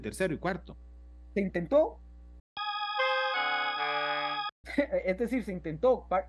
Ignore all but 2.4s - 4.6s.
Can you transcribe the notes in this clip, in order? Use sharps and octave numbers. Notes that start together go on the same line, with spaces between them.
G#5 D#6
C5
D3 C4 F#5
D3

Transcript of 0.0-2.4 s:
tercero y cuarto. Se intentó,